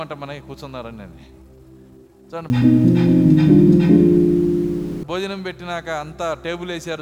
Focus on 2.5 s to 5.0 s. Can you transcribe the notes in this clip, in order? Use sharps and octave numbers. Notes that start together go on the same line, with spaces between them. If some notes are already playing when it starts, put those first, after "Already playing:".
Already playing: B2
B3 D#4
F3
C4 D#4
D#3
G3 D4 F4
F3
G#3 D4 F4